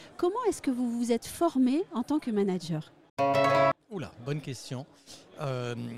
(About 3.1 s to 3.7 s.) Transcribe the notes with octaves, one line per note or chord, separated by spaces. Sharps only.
C#3
C#3 E5
C#5
C#3 E4